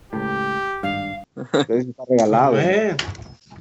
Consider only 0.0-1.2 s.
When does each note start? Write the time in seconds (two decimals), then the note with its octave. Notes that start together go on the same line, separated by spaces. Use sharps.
0.13 C#2 A2 G4
0.83 G#1 G2 F5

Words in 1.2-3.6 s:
Entonces está regalado.